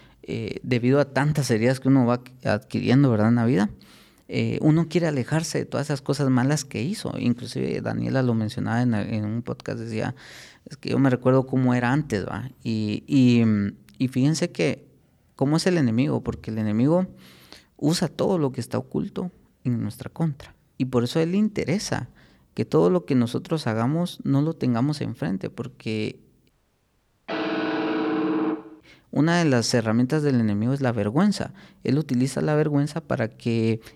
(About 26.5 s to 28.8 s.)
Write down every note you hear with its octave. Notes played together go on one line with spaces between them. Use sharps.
D#4 E4 A4 B4 D#5 E5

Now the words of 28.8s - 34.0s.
una de las herramientas del enemigo es la vergüenza. Él utiliza la vergüenza para que